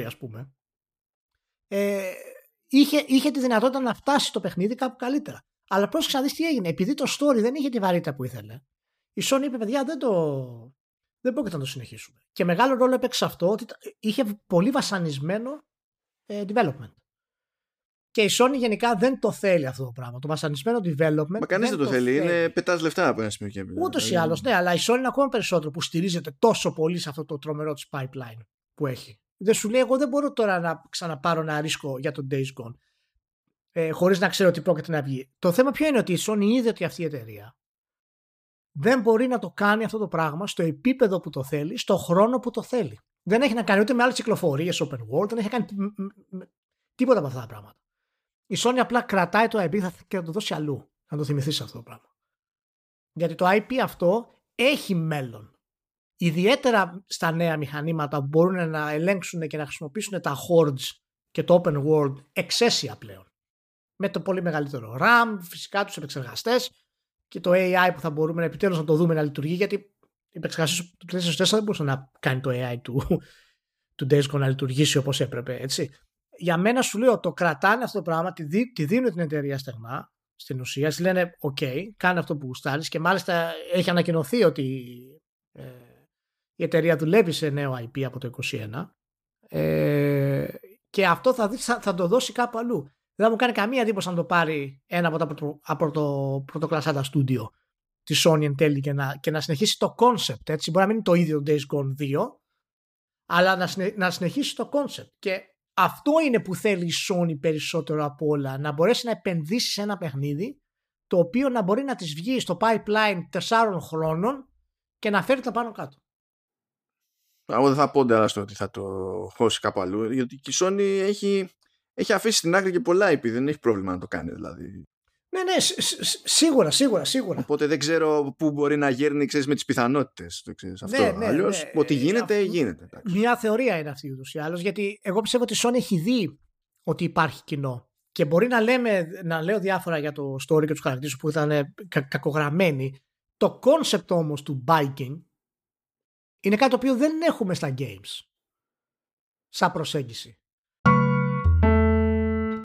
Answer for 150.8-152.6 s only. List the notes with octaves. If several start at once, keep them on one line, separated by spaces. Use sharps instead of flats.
C#3 F#3 A3 B4 C#6 F6
E2
A3